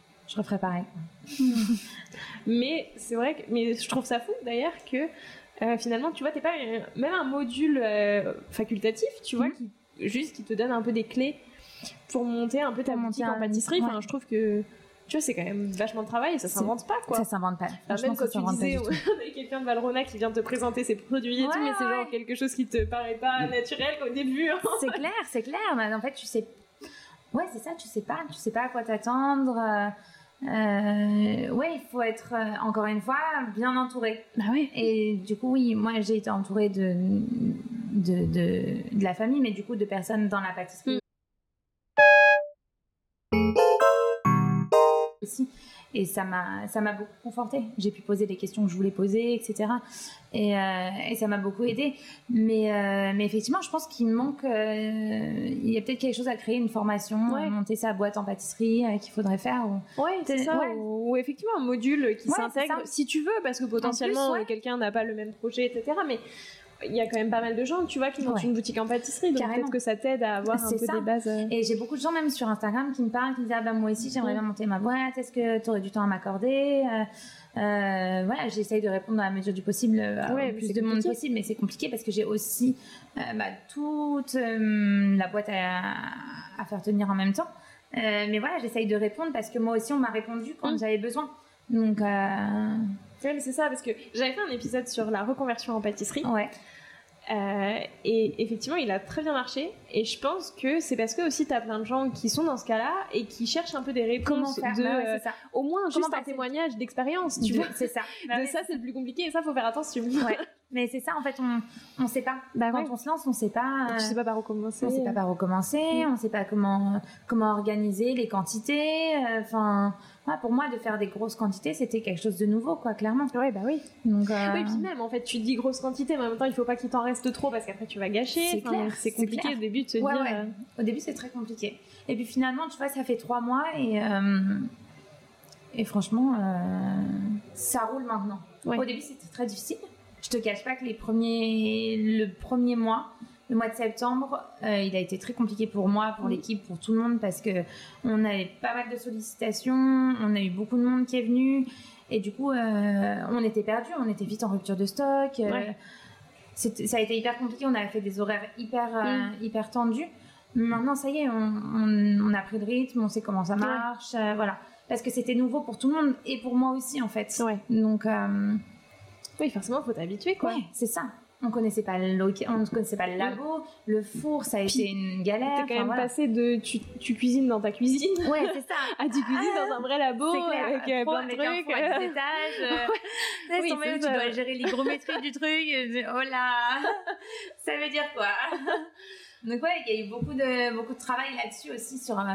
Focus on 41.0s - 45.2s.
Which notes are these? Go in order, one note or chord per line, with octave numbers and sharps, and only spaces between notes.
D5 G#5
F2 A3 G#4 C#7
G#4 A4 B4 C5 F5 A5
A#4 C#5 E5 C6 E6 G6
B2 D#3 G3 C#6
G#4 A#4 D#5 G5 A#5 C6